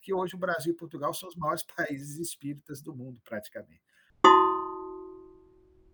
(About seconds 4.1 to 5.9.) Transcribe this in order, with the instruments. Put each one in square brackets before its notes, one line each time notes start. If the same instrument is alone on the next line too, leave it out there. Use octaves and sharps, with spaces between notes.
[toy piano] E4 F#4 D#5 A5 C6 D#6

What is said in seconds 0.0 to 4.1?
que hoje o Brasil e Portugal são os maiores países espíritas do mundo, praticamente.